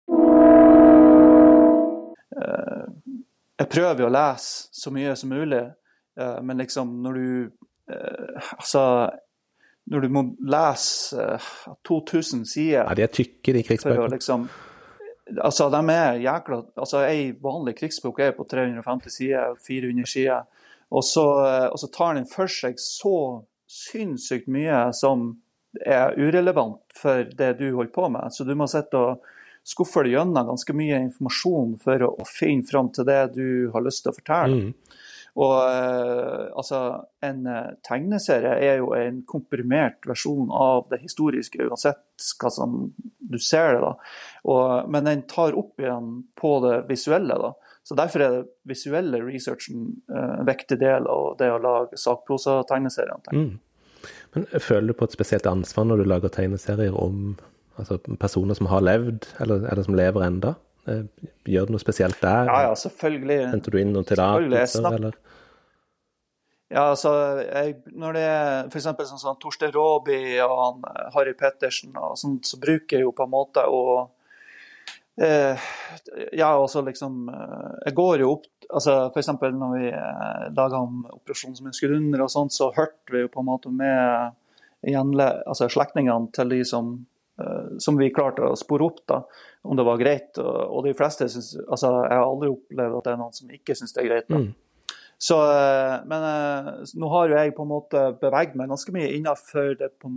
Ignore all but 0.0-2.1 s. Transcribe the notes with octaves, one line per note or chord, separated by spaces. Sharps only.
A3 B3 D#4 E4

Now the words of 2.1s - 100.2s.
Jeg prøver å lese så mye som mulig. Eh, men liksom, når du eh, Altså når du må lese 2000 eh, sider Ja, de er tykke, de krigsbøkene. Liksom, altså, de er jækla altså, Ei vanlig krigsbok er på 350 sider, 400 sider. Og så, og så tar den for seg så sinnssykt mye som er urelevant for det du holder på med. Så du må sitte og skuffe deg gjennom ganske mye informasjon for å, å finne fram til det du har lyst til å fortelle. Mm. Og eh, altså, en eh, tegneserie er jo en komprimert versjon av det historiske, uansett hva som du ser det. da. Og, men den tar opp igjen på det visuelle. da. Så Derfor er det visuelle researchen eh, en viktig del av det å lage sakprosa-tegneserier. Mm. Men Føler du på et spesielt ansvar når du lager tegneserier om altså, personer som har levd, eller, eller som lever enda? Eh, gjør det noe spesielt der? Ja, ja, selvfølgelig. Henter du inn noen tillatelser, eller? Ja, altså, jeg, når det er f.eks. sånn som Torstein Råby og han, eh, Harry Pettersen, og sånt, så bruker jeg jo på en måte å eh, Ja, også liksom eh, Jeg går jo opp altså F.eks. når vi laga om Operasjon som en skuddhunder og sånt, så hørte vi jo på en måte med gjenle, altså slektningene til de som som vi klarte å spore opp, da, om det var greit. Og, og de fleste syns Altså, jeg har aldri opplevd at det er noen som ikke syns det er greit. Da. Mm. Så, eh, men eh, nå har jo jeg på en måte beveget meg ganske mye innenfor det på en